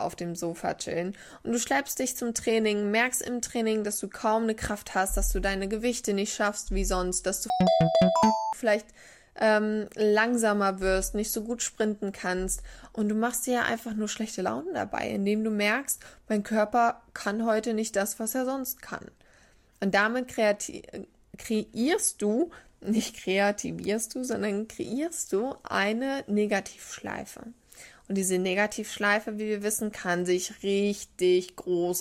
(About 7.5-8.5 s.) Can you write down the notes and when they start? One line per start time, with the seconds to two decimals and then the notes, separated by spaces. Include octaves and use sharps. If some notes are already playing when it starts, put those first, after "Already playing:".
Already playing: F#5
7.60 F#3
7.67 E5
7.81 E3
7.95 E5
8.01 F#3
8.16 B5
8.23 A3 A5